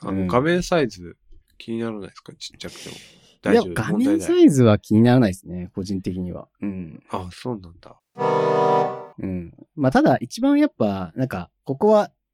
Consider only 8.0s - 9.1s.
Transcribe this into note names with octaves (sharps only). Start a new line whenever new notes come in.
C3 D#3 G3 B3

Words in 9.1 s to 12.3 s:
うん。まあ、ただ一番やっぱ、なんか、ここは